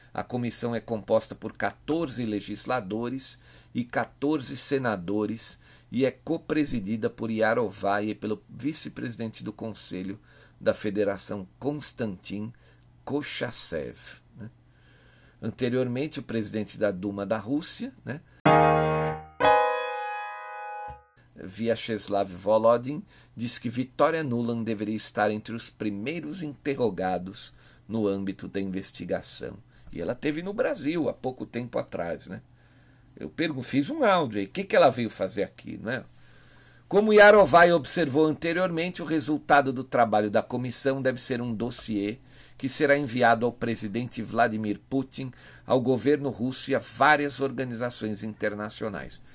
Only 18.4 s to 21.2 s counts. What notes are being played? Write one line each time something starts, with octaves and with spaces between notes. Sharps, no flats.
D#2 D#3 D#4 G#4 F5 G#5
B4 C5 D#5 G#5